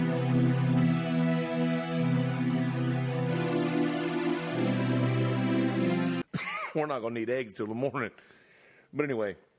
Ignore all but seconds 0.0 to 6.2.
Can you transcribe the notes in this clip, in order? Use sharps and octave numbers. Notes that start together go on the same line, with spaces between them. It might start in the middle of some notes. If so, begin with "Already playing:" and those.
Already playing: C3 E3 B3
E3 B3 E4
C3 E3 B3
E3 B3 D4 F4
B2 G3 C4 E4
F3 C4 F4